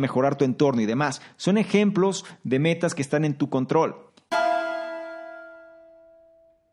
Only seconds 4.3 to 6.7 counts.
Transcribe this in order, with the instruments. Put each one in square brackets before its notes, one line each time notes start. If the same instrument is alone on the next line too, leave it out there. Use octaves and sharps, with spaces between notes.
[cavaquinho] E4 F5 A5 D#6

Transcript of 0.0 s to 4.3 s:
mejorar tu entorno y demás, son ejemplos de metas que están en tu control